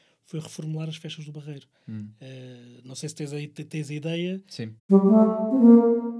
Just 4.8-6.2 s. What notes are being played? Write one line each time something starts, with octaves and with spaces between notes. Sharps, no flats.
G3
A3
C4
A#3